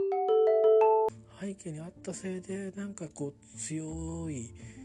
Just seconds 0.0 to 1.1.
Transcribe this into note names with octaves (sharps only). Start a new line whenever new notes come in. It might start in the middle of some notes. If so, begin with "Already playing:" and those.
Already playing: G4
F#5
A4
E5
A4
A5